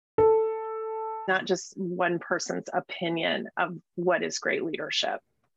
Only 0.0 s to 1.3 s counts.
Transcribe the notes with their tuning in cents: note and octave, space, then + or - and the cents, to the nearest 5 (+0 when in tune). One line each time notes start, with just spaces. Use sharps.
A4 +5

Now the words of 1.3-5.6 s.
not just one person's opinion of what is great leadership.